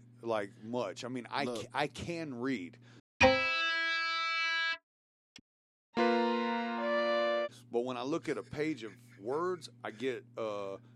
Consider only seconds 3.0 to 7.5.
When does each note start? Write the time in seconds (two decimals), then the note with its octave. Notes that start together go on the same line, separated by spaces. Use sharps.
3.21 C4 E4 A#5 D#6
5.97 A#3 F4 B4 A#5
6.80 D5